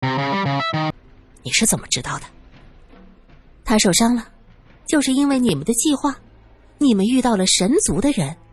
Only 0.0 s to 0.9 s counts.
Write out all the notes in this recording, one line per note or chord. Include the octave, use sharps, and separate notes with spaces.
C3
C#3
G3
C#3
E5
D#3